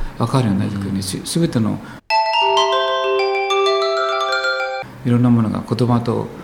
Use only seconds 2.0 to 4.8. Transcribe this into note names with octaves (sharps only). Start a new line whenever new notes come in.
E5 A5
E5
A#5
G4
E5 C6
C5
C5
G4
G5
G5
G4 D6
E5 D6
E5 E6
C5 F6
D6
G5
D6
C5 F6
C5 F6
G5